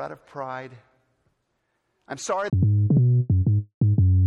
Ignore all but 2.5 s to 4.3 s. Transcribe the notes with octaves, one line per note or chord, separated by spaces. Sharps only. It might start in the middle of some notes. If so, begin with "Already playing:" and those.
F#2
G#2
C#3
B2
F#2
G#2
G#2
F#2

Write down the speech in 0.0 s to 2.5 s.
out of pride. I'm sorry